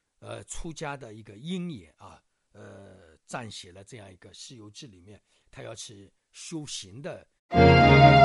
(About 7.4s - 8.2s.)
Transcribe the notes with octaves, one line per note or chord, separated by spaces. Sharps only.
F2 C#3 F3 A#3 F5
D#2 C#3 G#3 D#4